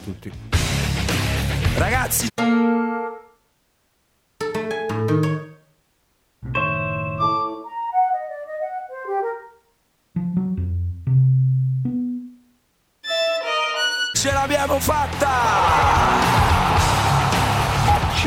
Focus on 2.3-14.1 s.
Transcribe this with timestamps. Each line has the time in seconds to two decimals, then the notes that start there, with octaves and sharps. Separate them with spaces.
2.38 A#3 A4
4.40 A4
4.54 A3
4.71 G#5
4.89 A2
5.08 D#3
5.23 C#5
6.43 B1 A2 C3
6.55 F#1 A2 D#3 C5 C#5 E5
7.20 A3 E4 D6
7.65 A#5
7.91 F#5
8.12 D#5
8.29 D5
8.47 D#5
8.61 F#5
8.89 C5
9.07 G4
9.22 A#4
10.16 F3
10.37 F#3
10.57 F2
11.07 C3
11.85 B3
13.05 E5 A6
13.43 A#4 D#5
13.76 F#6